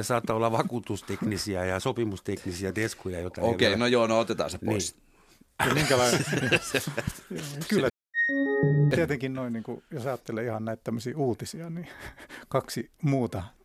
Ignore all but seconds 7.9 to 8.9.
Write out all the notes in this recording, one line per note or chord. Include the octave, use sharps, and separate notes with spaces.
A#6
C#4
G#4
D3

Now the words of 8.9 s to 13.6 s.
tietenkin noin, niin kuin, jos ajattelee ihan näitä tämmöisiä uutisia, niin kaksi muuta